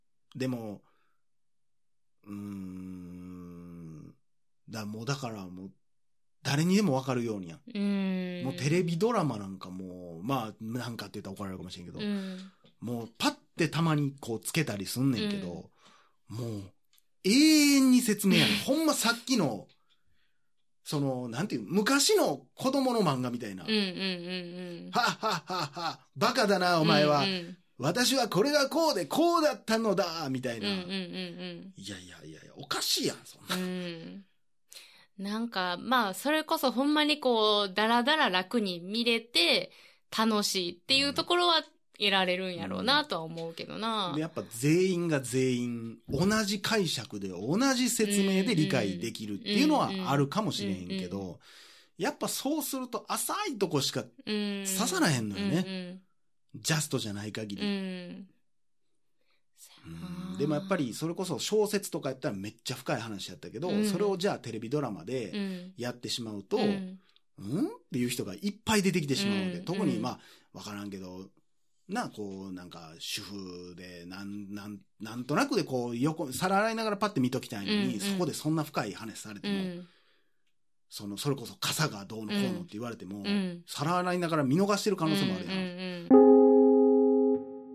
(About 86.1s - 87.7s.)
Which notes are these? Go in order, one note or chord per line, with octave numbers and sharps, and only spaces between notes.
C4 G#4